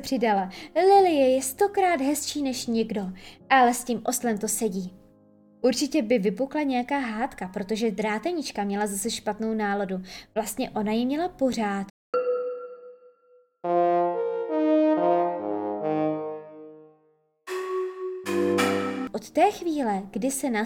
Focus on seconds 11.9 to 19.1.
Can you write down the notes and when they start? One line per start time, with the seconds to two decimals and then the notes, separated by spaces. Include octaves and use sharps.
12.14 B4
13.64 F3
14.15 A#4
14.50 D#4
14.97 F3
15.39 G#2
15.81 D#3
17.48 F#4
18.26 G2 F4
18.58 C4